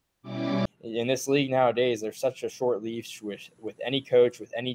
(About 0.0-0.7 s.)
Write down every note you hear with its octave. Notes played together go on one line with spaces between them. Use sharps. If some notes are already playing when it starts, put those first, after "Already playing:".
B2 G3 C#4 E4 D6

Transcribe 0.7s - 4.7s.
in this league nowadays, there's such a short leash with, with any coach, with any